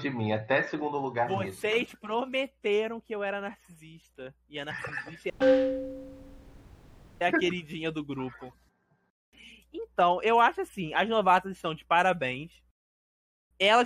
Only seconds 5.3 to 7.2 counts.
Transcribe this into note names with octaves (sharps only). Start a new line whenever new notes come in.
C#4 C5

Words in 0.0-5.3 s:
de mim, até segundo lugar. Vocês prometeram que eu era narcisista. E a narcisista